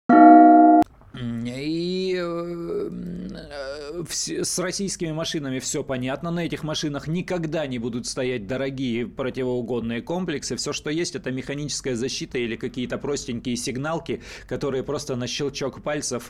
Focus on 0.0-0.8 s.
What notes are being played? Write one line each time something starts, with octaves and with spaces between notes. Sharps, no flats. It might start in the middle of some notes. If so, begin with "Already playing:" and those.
B3 D#4 F#4 F5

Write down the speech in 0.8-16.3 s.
и э, с российскими машинами все понятно. На этих машинах никогда не будут стоять дорогие противоугонные комплексы. Все, что есть, это механическая защита или какие-то простенькие сигналки, которые просто на щелчок пальцев